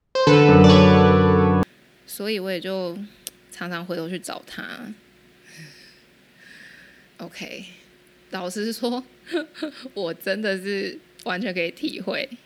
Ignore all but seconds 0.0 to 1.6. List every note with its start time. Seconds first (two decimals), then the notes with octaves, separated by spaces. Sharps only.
0.15 C5
0.27 D3 A4 B4
0.48 F#2
0.64 D5
0.69 B4 C#5